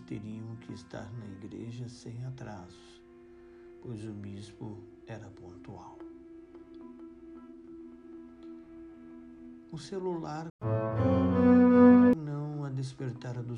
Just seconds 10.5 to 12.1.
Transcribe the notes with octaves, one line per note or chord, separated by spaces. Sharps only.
A2
F#2 C4
B3
G2 B3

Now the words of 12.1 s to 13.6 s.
não a despertara do